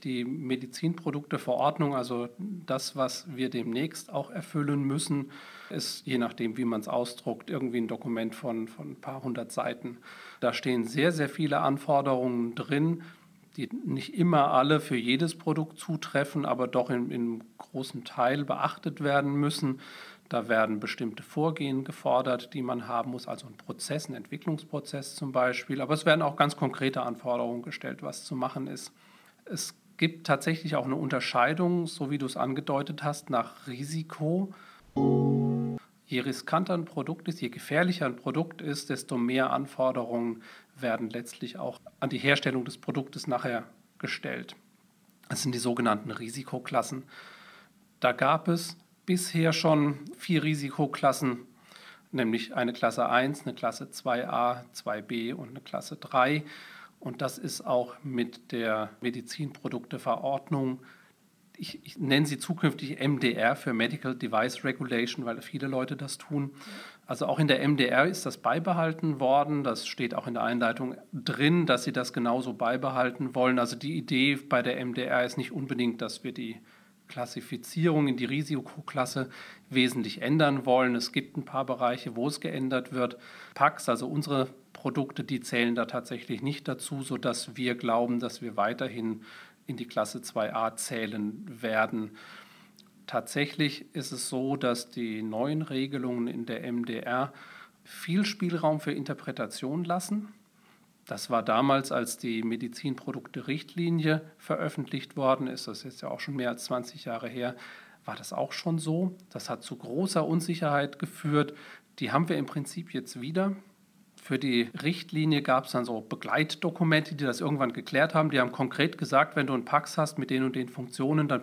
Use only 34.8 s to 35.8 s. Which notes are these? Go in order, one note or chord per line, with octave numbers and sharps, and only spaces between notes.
C#3 A#3 C#4 F#4 G#4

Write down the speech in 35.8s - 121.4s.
Je riskanter ein Produkt ist, je gefährlicher ein Produkt ist, desto mehr Anforderungen werden letztlich auch an die Herstellung des Produktes nachher gestellt. Das sind die sogenannten Risikoklassen. Da gab es bisher schon vier Risikoklassen, nämlich eine Klasse 1, eine Klasse 2a, 2b und eine Klasse 3. Und das ist auch mit der Medizinprodukteverordnung, ich, ich nenne sie zukünftig MDR für Medical Device Regulation, weil viele Leute das tun. Also auch in der MDR ist das beibehalten worden. Das steht auch in der Einleitung drin, dass sie das genauso beibehalten wollen. Also die Idee bei der MDR ist nicht unbedingt, dass wir die Klassifizierung in die Risikoklasse wesentlich ändern wollen. Es gibt ein paar Bereiche, wo es geändert wird. PAX, also unsere Produkte, die zählen da tatsächlich nicht dazu, sodass wir glauben, dass wir weiterhin in die Klasse 2a zählen werden. Tatsächlich ist es so, dass die neuen Regelungen in der MDR viel Spielraum für Interpretation lassen. Das war damals, als die Medizinprodukte-Richtlinie veröffentlicht worden ist, das ist jetzt ja auch schon mehr als 20 Jahre her, war das auch schon so. Das hat zu großer Unsicherheit geführt. Die haben wir im Prinzip jetzt wieder. Für die Richtlinie gab es dann so Begleitdokumente, die das irgendwann geklärt haben. Die haben konkret gesagt, wenn du einen Pax hast mit den und den Funktionen, dann